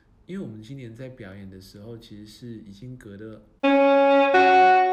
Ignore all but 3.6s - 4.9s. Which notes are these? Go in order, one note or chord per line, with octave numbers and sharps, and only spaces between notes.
C#4
F#4